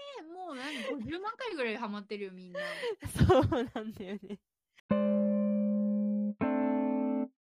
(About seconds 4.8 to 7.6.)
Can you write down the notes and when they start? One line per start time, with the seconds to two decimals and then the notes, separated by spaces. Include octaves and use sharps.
4.91 G#3 C5 D5
6.41 A3 C4 D4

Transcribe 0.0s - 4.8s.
えもう何？50万回ぐらいハマってるよみんな。そうなんだよね。